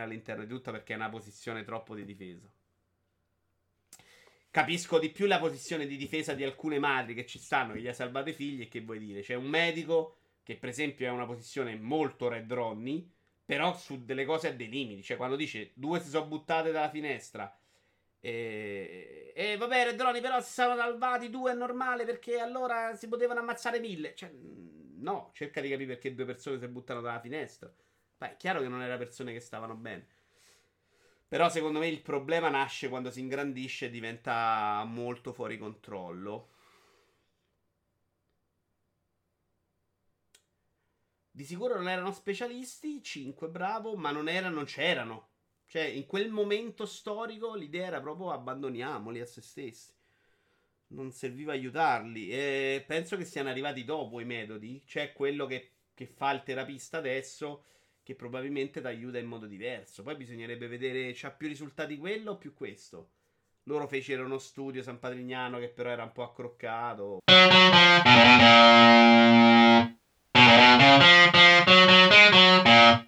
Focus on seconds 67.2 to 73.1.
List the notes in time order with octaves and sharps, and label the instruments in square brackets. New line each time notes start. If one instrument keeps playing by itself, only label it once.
[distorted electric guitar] F#3
F#3
F3
B2
A#2
B2
A#2
B2
A#2
B2
C#3
F3
F3
F#3
F#3
G#3
F#3
A#2